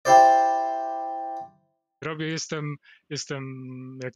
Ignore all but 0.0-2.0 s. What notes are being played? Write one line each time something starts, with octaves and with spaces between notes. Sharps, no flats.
E4 G4 C5 D5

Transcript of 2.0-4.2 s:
robię. Jestem, jestem jak